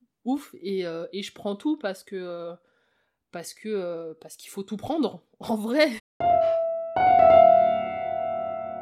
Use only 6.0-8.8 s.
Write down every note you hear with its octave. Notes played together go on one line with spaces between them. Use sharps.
F5
E5
F#5
F5
E5
F5